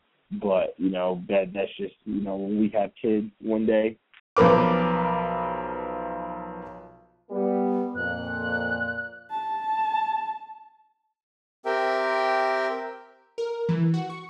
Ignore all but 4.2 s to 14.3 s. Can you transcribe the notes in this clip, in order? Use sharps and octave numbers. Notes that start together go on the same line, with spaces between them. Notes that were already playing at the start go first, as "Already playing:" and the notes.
B1 F3 A#4 B4 D6
G3 B3
F2 A#2 F#6
A5
C4 G4 A#4 E5 G5
A#4
E3
F#4
C#6